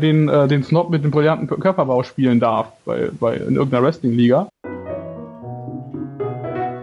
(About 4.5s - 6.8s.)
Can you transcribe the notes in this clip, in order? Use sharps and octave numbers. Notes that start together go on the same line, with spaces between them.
F#2 B4
D#5
E3 C#5
A#3
B2
C#3
C#3
B2 G#4
B3 E4
F#4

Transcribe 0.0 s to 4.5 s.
den, äh, den Snob mit dem brillanten Körperbau spielen darf bei, bei, in irgendeiner Wrestling-Liga.